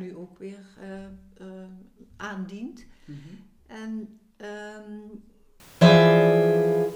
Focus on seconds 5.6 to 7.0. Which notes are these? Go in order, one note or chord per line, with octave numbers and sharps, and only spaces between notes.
E3 F3 G#4 C5 D5 E5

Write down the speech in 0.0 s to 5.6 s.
nu ook weer uh, aandient. Mhm. En um,